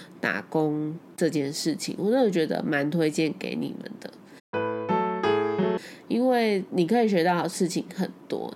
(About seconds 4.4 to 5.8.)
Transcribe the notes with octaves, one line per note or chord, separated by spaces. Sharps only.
A2 B4
F#3 A3 A4
A2 G#4
F#3 A3